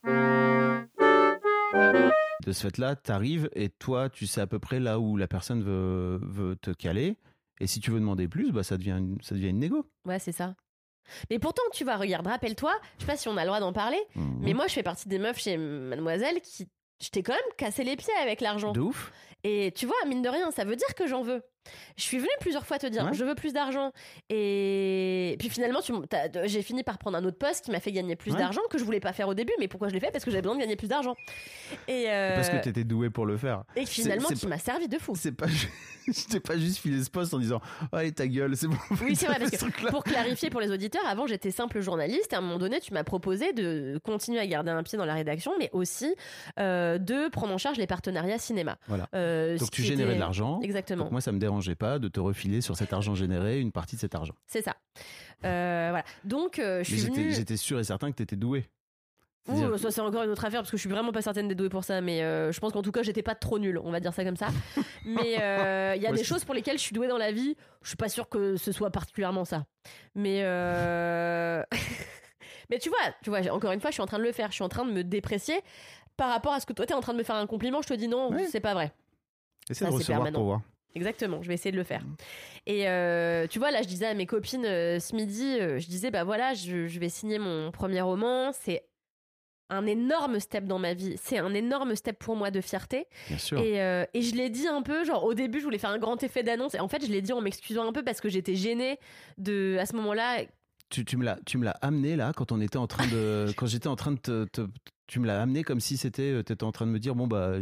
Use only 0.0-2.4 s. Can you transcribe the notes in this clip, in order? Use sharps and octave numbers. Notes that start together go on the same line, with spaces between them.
C3 A#3
F#3 D4 G4 A4
G#4
G2 G#3 G5
A#2 F#3 B3 C4
D#5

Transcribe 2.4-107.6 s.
de ce fait-là, t'arrives et toi, tu sais à peu près là où la personne veut, veut te caler. Et si tu veux demander plus, bah ça devient une, ça devient une négo. Ouais, c'est ça. Mais pourtant, tu vois, regarde, rappelle-toi, je sais pas si on a le droit d'en parler, Mhm. Mais moi, je fais partie des meufs chez Mademoiselle qui. Je t'ai quand même cassé les pieds avec l'argent. de ouf. Et tu vois, mine de rien, ça veut dire que j'en veux. Je suis venue plusieurs fois te dire, Ouais. je veux plus d'argent. Et puis finalement, j'ai fini par prendre un autre poste qui m'a fait gagner plus Ouais. d'argent que je voulais pas faire au début. Mais pourquoi je l'ai fait? Parce que j'avais besoin de gagner plus d'argent. Et, euh, Parce que t'étais doué pour le faire. et finalement, qui m'a servi de fou. C'est pas, je t'ai pas juste filé ce poste en disant, oh, allez ta gueule, c'est bon. Oui, c'est vrai, parce que pour clarifier pour les auditeurs, avant j'étais simple journaliste et à un moment donné, tu m'as proposé de continuer à garder un pied dans la rédaction, mais aussi euh, de prendre en charge les partenariats cinéma. Voilà. Euh, Donc tu générais était- de l'argent. Exactement. Donc moi, ça me dérangeait pas de te refiler sur cet argent généré une partie de cet argent. C'est ça. Euh, voilà. Donc euh, je suis j'étais, venue. j'étais sûr et certain que t'étais doué. Ouh, ça c'est encore une autre affaire parce que je suis vraiment pas certaine d'être douée pour ça, mais euh, je pense qu'en tout cas j'étais pas trop nulle, on va dire ça comme ça. mais euh, il y a Ouais, des choses pour lesquelles je suis douée dans la vie. Je suis pas sûre que ce soit particulièrement ça. Mais euh... mais tu vois, tu vois, encore une fois, je suis en train de le faire. Je suis en train de me déprécier par rapport à ce que toi t'es en train de me faire un compliment. Je te dis non, Ouais. c'est pas vrai. Essaie Ça, de recevoir permanent. pour voir. Exactement, je vais essayer de le faire. Et euh, tu vois, là, je disais à mes copines euh, ce midi, euh, je disais, bah voilà, je, je vais signer mon premier roman. C'est un énorme step dans ma vie. C'est un énorme step pour moi de fierté. Bien sûr. Et, et je l'ai dit un peu, genre au début, je voulais faire un grand effet d'annonce. Et en fait, je l'ai dit en m'excusant un peu parce que j'étais gênée de, à ce moment-là. Tu, tu me l'as, tu me l'as amené là quand on était en train de, quand j'étais en train de te, te- tu me l'as amené comme si c'était, t'étais en train de me dire bon bah